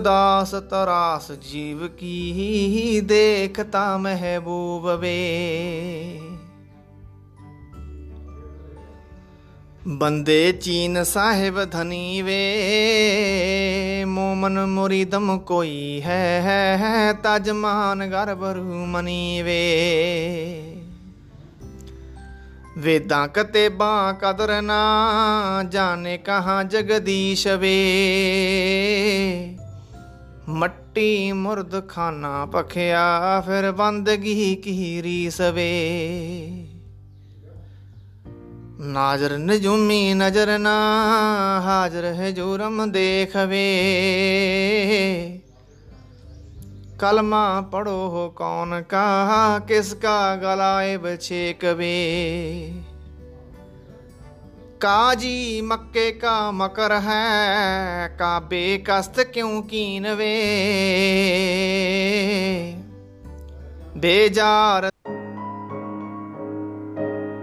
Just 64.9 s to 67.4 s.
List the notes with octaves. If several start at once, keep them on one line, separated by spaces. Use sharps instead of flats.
G#2 D#3 G#3 C#4 A#5
B5
G#2 D#3 G#3 C#4 C#6
C#6
G#2 D#3 G#3 C#4
G#2 D#3 G#3 C#4 D#5